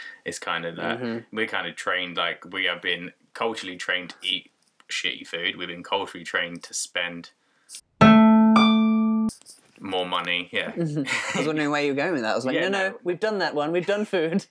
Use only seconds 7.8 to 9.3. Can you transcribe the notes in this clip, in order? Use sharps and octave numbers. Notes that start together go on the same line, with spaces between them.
A3
D6